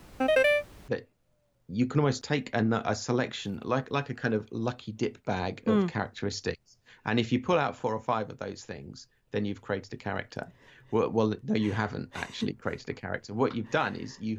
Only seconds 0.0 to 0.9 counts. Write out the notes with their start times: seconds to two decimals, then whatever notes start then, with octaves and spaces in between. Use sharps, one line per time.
0.20 C4
0.28 D#5
0.36 C5
0.44 D5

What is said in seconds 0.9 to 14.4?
that you can almost take a, a selection, like like a kind of lucky dip bag of characteristics, and if you pull out four or five of those things, then you've created a character. Well, well, no, you haven't actually created a character. What you've done is you